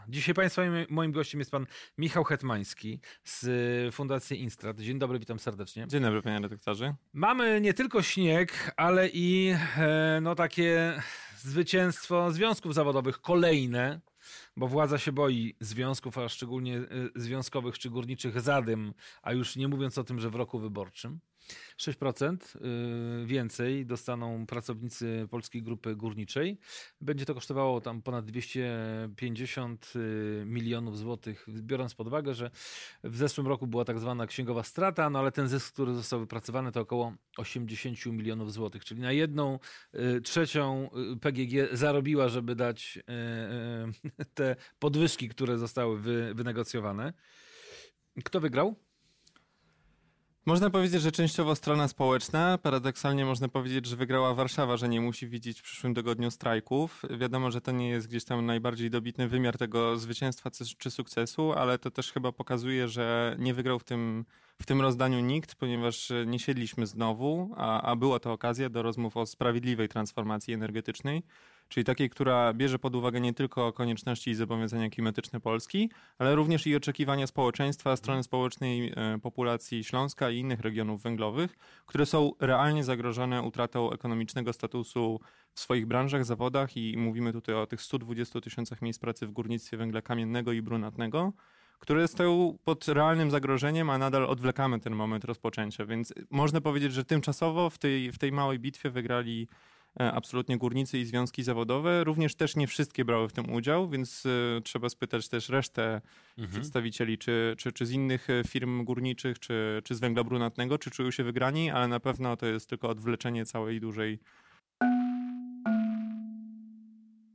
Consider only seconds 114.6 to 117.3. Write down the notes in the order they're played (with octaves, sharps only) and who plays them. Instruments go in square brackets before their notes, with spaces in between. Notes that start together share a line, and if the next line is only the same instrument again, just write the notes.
[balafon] B3
A3